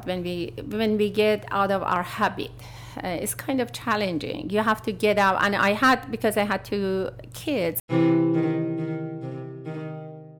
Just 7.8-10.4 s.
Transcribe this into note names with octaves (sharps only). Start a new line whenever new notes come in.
C3 E3
D#3
D#3
C3
D#3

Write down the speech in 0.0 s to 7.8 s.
when we when we get out of our habit uh, it's kind of challenging you have to get out and i had because i had two kids